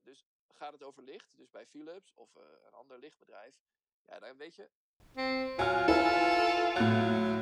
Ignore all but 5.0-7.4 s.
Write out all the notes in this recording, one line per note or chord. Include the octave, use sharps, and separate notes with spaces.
C4
F#3 F4 G#5 F6
E4 A4 B4 G#5
A2 F#3 F#6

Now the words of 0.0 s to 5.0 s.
Dus gaat het over licht, dus bij Philips of een ander lichtbedrijf, ja, dan weet je,